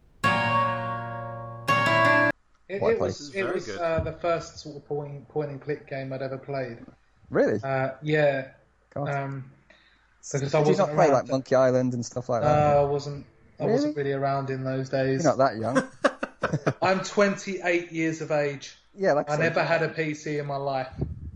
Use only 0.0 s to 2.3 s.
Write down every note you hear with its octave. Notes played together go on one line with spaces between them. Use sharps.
A#2 F#3 A#3 C#5
A#2 F#3 A#3 C#5
E4
D4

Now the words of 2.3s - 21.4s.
It, Quite it was it was good. uh, the first sort of point point and click game I'd ever played. Really? Uh, yeah. God. Um, because Did I you wasn't not play like Monkey Island and stuff like No, that? I wasn't. I wasn't really around in those days. You're not that young. I'm 28 years of age. yeah, like I said, never had a PC in my life.